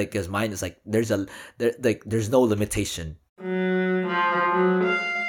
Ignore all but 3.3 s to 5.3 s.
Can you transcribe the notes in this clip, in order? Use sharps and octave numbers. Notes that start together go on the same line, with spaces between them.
F#3
F3
F#3
F5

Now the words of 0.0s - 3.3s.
like as mine is like there's a there like there's no limitation.